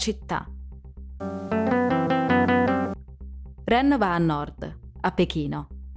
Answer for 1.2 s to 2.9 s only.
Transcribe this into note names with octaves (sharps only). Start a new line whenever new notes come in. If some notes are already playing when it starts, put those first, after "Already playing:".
Already playing: F#2 G3
F#2 A3
C4
B3
E3 C4
C4
F#2 B3
B3
G3 C4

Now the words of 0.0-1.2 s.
città.